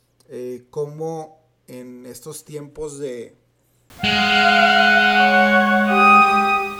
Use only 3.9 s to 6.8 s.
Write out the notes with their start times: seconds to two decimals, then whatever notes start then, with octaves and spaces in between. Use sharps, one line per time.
4.04 G#3 F5 F#5
5.19 C#5
5.90 G4 D#6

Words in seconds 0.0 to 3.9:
eh, cómo en estos tiempos de,